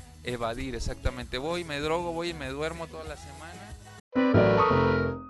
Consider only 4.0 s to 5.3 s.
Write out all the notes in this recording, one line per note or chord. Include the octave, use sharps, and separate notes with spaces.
C4 B4 D5
A1 F#3 A3 A#4 B4 D5
A5 C#6 D#6
F1